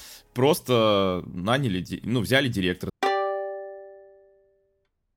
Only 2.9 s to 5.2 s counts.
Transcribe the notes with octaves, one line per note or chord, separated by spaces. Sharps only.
G4 D5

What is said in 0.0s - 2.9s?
просто наняли, ну, взяли директора.